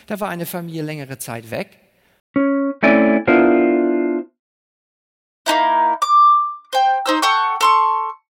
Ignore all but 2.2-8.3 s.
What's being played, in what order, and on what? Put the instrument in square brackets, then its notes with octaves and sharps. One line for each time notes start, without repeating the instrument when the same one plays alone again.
[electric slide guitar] C#4
A3 C4 C#4 E4 D5 G#5
B3 D4 E4 F4 A#4 C5
[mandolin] A#3 C#4 D#4 E4
D6
C5 G5
D#4 C5 E6
A4 F#5 G5 C#6
A4 C6 C#6